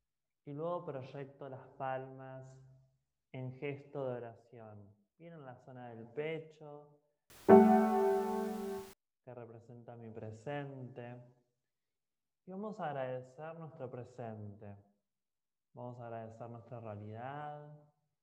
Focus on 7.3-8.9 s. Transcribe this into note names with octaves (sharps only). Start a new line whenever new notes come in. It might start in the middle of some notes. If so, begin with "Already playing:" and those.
G3 A3 F#5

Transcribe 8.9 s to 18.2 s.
que representa mi presente. Y vamos a agradecer nuestro presente. Vamos a agradecer nuestra realidad.